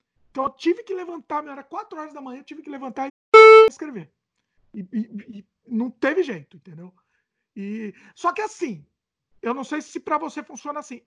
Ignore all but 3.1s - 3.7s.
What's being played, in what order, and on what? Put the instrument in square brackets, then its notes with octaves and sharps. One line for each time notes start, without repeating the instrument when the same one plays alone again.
[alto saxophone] A4